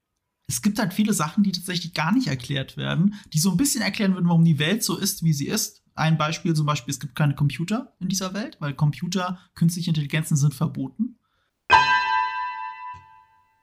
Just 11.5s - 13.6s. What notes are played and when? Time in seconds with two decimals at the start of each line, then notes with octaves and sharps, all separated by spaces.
11.70 A5 B5 G6 D#7